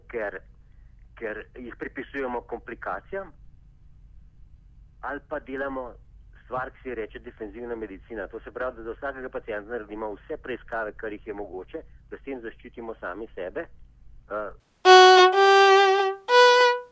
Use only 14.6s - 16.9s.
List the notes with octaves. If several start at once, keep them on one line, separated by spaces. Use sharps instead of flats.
F#4
G4
B4